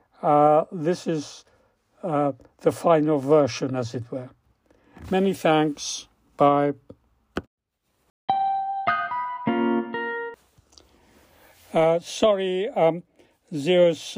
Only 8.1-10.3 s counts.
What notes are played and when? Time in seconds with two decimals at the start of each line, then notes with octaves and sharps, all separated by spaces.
8.30 G5
8.87 F5 D#6 F#6 G6
9.11 B5
9.47 A#3 C#4 F4
9.94 A#4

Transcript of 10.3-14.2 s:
Uh, sorry, um, Zeus,